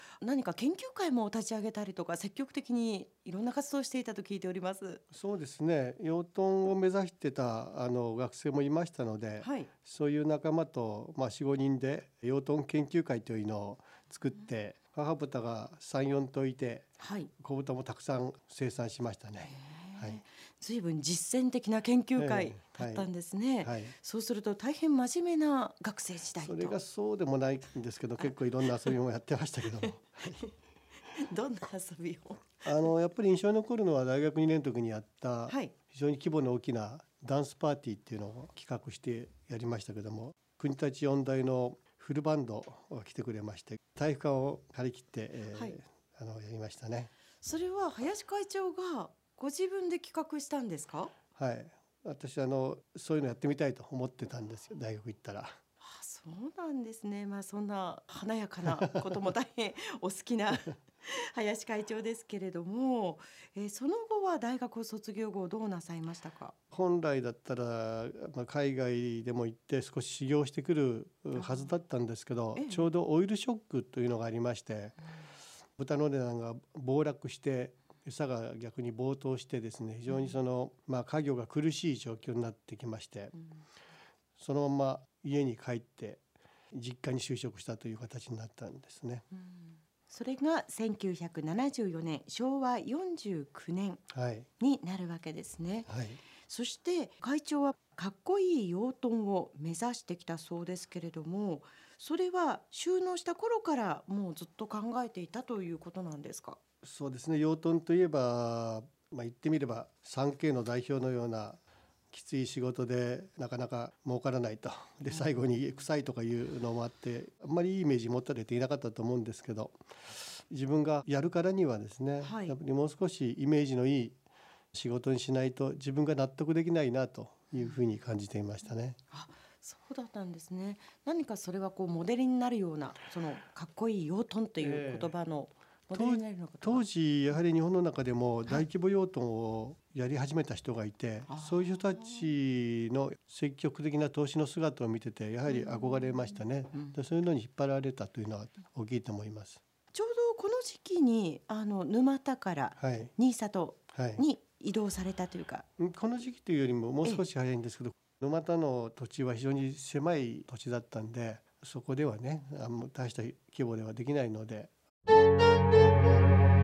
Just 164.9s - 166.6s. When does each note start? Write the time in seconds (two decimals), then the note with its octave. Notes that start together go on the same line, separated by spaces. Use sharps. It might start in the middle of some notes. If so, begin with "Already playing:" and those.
165.07 F#2 C#3 A4
165.39 A#4
165.71 A4
166.03 A#4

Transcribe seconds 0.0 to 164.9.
何か研究会も立ち上げたりとか積極的にいろんな活動をしていたと聞いております。そうですね。養豚を目指してたあの学生もいましたので、はい、そういう仲間と、まあ、45人で養豚研究会というのを 作って、母豚が34頭いて、はい、子豚もたくさん生産しましたね。はい、随分実践的な研究会だったんですね、はい。はい、そうすると大変真面目な学生時代それがそうでもないんですけど結構いろんな遊びもやってましたけど。もどんな遊びを？あのやっぱり印象に残るのは大学2年の時にやった非常に規模の大きなダンスパーティーっていうのを企画してやりましたけども国立四大のフルバンドが来てくれまして体育館を張り切って、えーはい、あのやりましたね。それは林会長がご自分で企画したんですか？はい。私あのそういうのやってみたいと思ってたんですよ。大学行ったら。あそうなんですね。まあそんな華やかなことも大変お好きな林会長ですけれども、えー、その後は大学を卒業後どうなさいましたか？本来だったら、まあ、海外でも行って少し修行してくるはずだったんですけど、ちょうどオイルショックというのがありまして、豚の値段が暴落して餌が逆に暴騰してですね非常にその、まあ、家業が苦しい状況になってきまして、そのまま家に帰って実家に就職したという形になったんですね。うん。それが1974年昭和49年 になるわけですね、はい、そして会長はかっこいい養豚を目指してきたそうですけれどもそれは収納した頃からもうずっと考えていたということなんですか？そうですね。養豚といえば、まあ、言ってみれば 3K の代表のような きつい仕事でなかなか儲からないと。で最後に臭いとかいうのもあってあんまりいいイメージ持たれていなかったと思うんですけど自分がやるからにはですね、はい、やっぱりもう少しイメージのいい仕事にしないと自分が納得できないなというふうに感じていましたね。あそうだったんですね。何かそれはこうモデルになるようなそのかっこいい養豚という言葉の、えー当時やはり日本の中でも大規模養豚をやり始めた人がいて、はい、そういう人たちの積極的な投資の姿を見ててやはり憧れましたね、うん。うん、そういうのに引っ張られたというのは大きいと思います。ちょうどこの時期にあの沼田から新里に移動されたというか、はい、この時期というよりももう少し早いんですけど沼田の土地は非常に狭い土地だったんでそこではねあの大した規模ではできないので